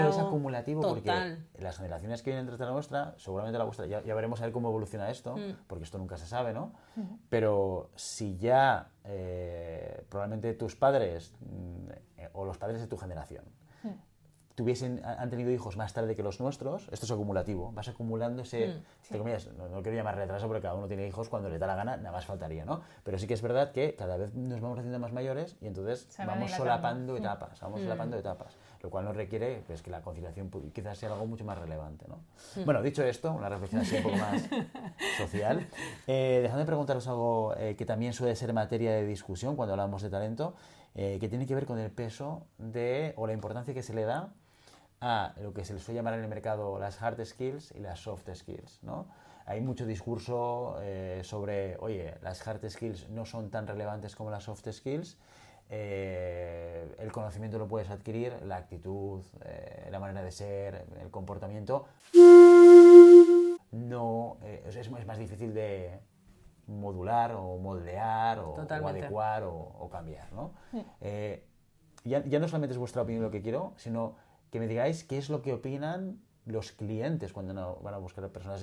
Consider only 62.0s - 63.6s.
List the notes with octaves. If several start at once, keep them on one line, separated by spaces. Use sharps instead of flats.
F4